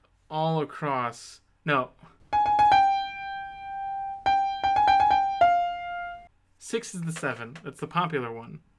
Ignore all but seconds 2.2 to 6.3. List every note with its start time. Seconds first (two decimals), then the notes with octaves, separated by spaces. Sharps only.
2.33 G#5
2.46 G#5
2.59 G#5
2.72 G5
4.26 G5
4.64 G5
4.76 G#5
4.88 G5
5.00 G#5
5.11 G5
5.41 F5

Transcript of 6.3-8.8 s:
six is the seven. That's the popular one.